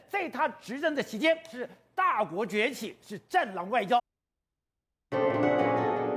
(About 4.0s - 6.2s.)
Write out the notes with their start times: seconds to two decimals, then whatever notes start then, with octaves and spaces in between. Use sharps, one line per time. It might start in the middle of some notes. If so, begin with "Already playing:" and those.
5.12 C#3 A3 C4 D5
5.30 A#2 D4
5.43 G#4 E5 F#5
5.58 F#3 A#3 B3 C#4
5.76 G#4 A4 D#5
5.96 D4